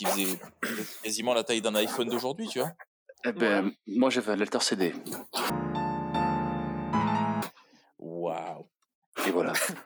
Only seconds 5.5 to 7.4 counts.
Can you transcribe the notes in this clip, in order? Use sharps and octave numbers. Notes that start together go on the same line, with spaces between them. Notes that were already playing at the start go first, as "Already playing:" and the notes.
Already playing: D#2 D3 F3 G#3 A#5
A5
D#2 D3 F3 G#3 A5
A2 E3 G#3 B5
A#5
A5
A#5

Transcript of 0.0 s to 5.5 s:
Il faisait quasiment la taille d'un iPhone d'aujourd'hui, tu vois. Eh ben, moi, j'avais un lecteur CD.